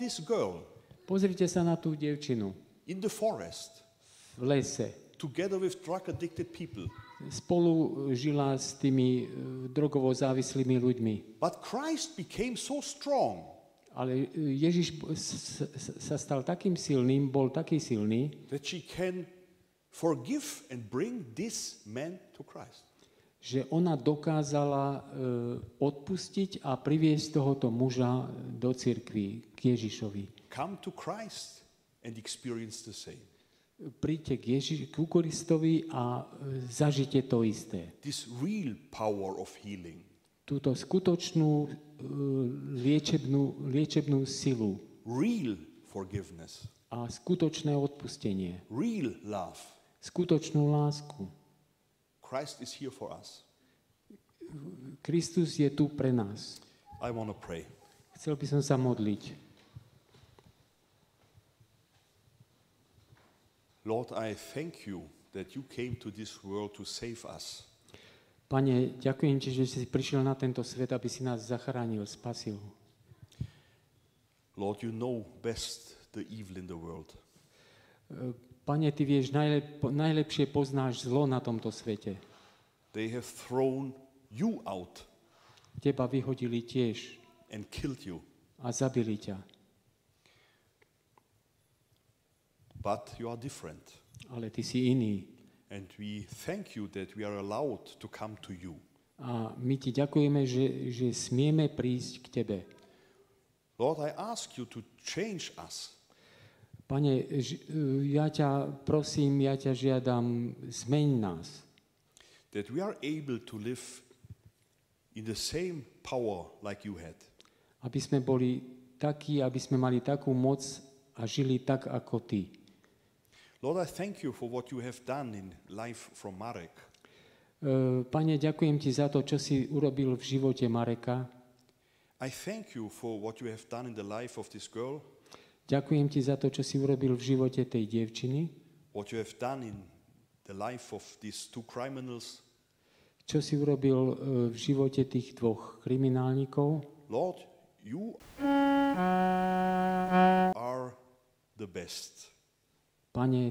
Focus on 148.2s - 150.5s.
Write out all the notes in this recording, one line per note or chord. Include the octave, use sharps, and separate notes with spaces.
C#4
F#3
F#3